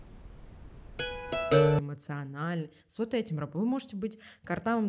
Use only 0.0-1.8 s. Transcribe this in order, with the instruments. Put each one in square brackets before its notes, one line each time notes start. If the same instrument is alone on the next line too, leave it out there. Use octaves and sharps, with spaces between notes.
[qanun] B4 G#5
E5
[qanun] D3 D4 A5 [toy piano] A#4 C#5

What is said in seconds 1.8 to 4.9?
эмоциональный. С вот этим работать. Вы можете быть картавым